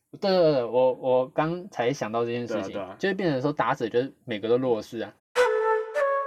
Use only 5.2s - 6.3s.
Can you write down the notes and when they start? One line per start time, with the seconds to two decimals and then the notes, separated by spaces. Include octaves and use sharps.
5.36 B4
5.45 A4
5.95 D5
6.00 C#5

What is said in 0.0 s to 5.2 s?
对对对，我我刚才想到这件事情，就是变成说打者就是每个都弱势啊。